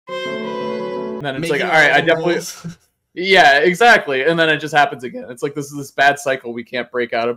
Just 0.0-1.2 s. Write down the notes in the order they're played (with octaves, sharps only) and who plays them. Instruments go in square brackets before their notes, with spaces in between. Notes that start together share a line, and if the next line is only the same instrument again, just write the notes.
[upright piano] F#3 [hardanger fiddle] C5
[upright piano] A3 C#4
[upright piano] F#3 [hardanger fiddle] B4
[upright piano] A3 C#4
F#3
A3 C#4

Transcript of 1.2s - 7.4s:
Then it's like, all right, I definitely, rules. yeah, exactly. And then it just happens again. It's like this is this bad cycle we can't break out of.